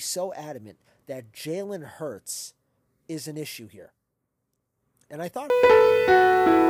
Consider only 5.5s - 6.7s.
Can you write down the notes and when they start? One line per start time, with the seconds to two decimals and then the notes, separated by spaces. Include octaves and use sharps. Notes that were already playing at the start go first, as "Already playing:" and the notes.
Already playing: B4
5.63 B4
5.69 A4
6.08 F#4
6.46 E4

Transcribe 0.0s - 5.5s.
so adamant that Jalen Hurts is an issue here? And I thought